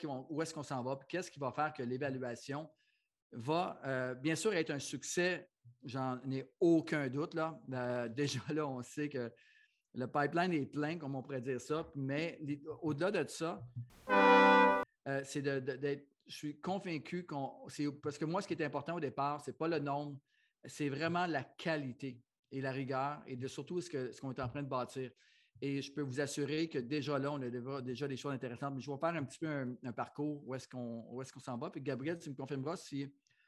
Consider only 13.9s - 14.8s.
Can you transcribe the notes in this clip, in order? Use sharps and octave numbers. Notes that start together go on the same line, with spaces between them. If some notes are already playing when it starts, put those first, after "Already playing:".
G3 C4 D4 B4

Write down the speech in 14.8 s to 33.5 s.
euh, c'est d'être. Je suis convaincu qu'on. Parce que moi, ce qui est important au départ, ce n'est pas le nombre, c'est vraiment la qualité et la rigueur et de surtout ce qu'on ce est en train de bâtir. Et je peux vous assurer que déjà là, on a déjà des choses intéressantes. Mais je vais faire un petit peu un, parcours où est-ce qu'on est s'en va. Puis Gabriel, tu me confirmeras si